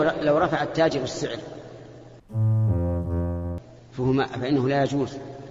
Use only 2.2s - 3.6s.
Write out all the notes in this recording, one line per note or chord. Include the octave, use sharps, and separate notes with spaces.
A2
F2
F2